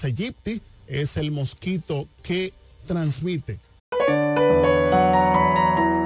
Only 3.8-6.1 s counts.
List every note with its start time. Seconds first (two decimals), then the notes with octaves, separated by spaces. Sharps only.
3.92 B4
4.00 C#5
4.07 D3 D5
4.36 B4
4.49 E2
4.63 C#5
4.92 F#3 F#5
5.13 A#5
5.34 E2 B5
5.56 A#5
5.77 E3 A#5